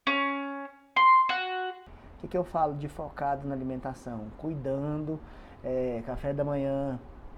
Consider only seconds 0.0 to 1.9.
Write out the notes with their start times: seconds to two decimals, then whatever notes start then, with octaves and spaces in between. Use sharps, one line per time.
0.07 C#4
0.96 C6
1.29 F#4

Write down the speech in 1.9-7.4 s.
o que, que eu falo de focado na alimentação? Cuidando, é, café da manhã,